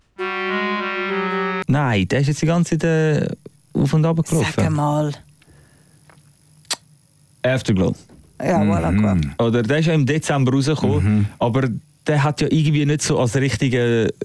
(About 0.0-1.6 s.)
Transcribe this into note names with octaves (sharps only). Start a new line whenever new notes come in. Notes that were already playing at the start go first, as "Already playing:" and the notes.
G3 F#4
G#3
G3
F#3 G4
G4